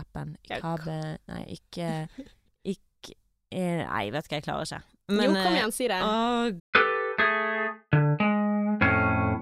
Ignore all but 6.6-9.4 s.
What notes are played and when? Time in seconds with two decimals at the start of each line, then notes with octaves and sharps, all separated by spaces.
6.75 G4 A4 B4
7.18 A3 G#4
7.93 D3
8.20 G#3
8.81 F2 A2 C#4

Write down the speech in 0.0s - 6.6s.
appen. Ja, Ikk habe Nei, ikke Ikk eh, Nei, vet ikke, jeg klarer ikke. jo, kom eh, igjen, si det. Oh